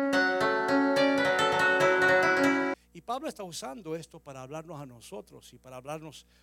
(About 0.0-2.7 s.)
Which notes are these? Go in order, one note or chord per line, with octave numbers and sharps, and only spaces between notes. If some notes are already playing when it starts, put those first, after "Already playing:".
Already playing: C#4
F#3 F#5
A3
C#4
C#4 D5
B4
F#3
A4
F#3
F#4
F#3 E4
F#4
F#3
E4
C#4
E4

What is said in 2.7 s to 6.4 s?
y Pablo está usando esto para hablarnos a nosotros y para hablarnos